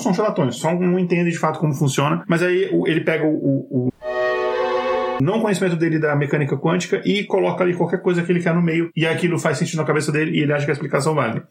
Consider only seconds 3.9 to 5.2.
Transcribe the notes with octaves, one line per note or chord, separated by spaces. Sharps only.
B3 F#4 A4 D#5
C5